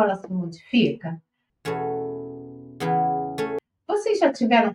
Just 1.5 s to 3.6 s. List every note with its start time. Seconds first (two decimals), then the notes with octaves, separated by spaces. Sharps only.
1.65 E2 B2 A3 C#4
2.80 E2 C#3 E3 B3
3.38 A3 C#4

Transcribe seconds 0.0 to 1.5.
ela se modifica?